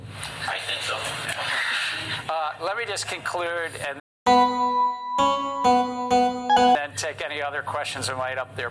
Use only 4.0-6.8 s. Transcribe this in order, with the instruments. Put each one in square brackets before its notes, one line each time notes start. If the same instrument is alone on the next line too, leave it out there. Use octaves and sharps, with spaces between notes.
[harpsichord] B3 [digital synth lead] B5
[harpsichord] C#4
B3
B3
[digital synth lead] G#5
[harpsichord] B3 [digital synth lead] F#5